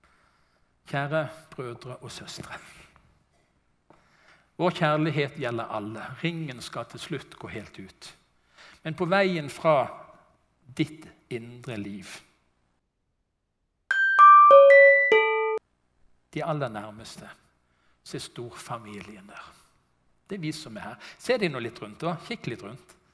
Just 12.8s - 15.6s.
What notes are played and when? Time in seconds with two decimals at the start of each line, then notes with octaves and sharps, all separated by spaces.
13.91 G6
14.19 D6
14.51 C#5
14.70 B6
15.12 A4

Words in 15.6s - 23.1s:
de aller nærmeste, så er storfamilien der. Det er vi som er her. Se deg nå litt rundt. da. Kikk litt rundt.